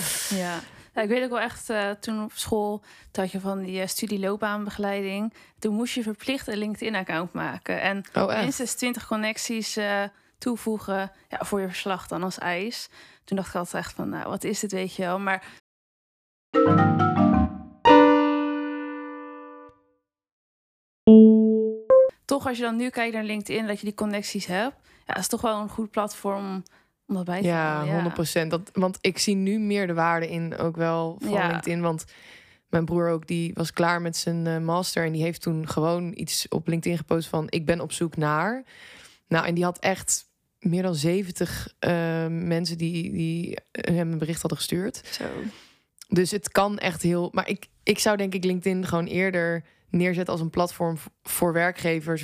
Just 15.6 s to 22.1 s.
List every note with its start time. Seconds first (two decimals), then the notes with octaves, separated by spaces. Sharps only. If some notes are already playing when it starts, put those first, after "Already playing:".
16.54 C#4 D#4 A#4 C5 E6
16.66 G#2 D#3 F3 G#3 E6
16.78 G2 A#3 F4 G5 D#6 A#6
16.99 F4 F#5 E6
17.16 G3 A#3 D4 D#5 F5
17.33 D#2 C4
17.85 D4 B4 A#5
21.07 A3
21.90 C5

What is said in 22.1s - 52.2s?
toch, als je dan nu kijkt naar LinkedIn, dat je die connecties hebt. Ja, is toch wel een goed platform om dat bij te Ja, houden, 100 procent. Want ik zie nu meer de waarde in ook wel van Ja. LinkedIn. Want mijn broer ook, die was klaar met zijn eh, master. En die heeft toen gewoon iets op LinkedIn gepost van... ik ben op zoek naar... Nou, en die had echt meer dan 70 eh, mensen die, die hem een bericht hadden gestuurd. zo. Dus het kan echt heel... Maar ik, ik zou denk ik LinkedIn gewoon eerder neerzetten als een platform voor werkgevers...